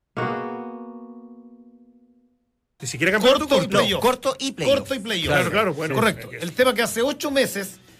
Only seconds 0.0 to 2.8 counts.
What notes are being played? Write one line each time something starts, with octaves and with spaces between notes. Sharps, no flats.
A#3 B3 F#4 G#4